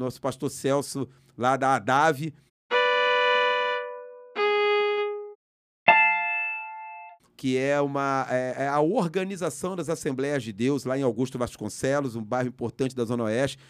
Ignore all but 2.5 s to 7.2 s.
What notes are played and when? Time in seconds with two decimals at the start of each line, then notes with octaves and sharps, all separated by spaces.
2.71 B4 D5
4.35 G#4
5.88 F5 A5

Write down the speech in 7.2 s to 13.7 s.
que é uma é, é a organização das Assembleias de Deus lá em Augusto Vasconcelos, um bairro importante da Zona Oeste.